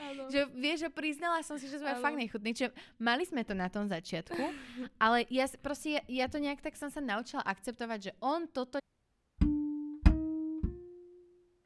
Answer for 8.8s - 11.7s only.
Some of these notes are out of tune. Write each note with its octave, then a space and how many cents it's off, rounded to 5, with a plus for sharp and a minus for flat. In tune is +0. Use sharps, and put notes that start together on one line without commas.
D4 +15
D#4 +25
F4 +20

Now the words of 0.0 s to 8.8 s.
Ano. Že vieš, že priznala som si, že sme ano. fakt nechutní. Čiže mali sme to na tom začiatku, ale ja proste, ja, ja to nejak tak som sa naučila akceptovať, že on toto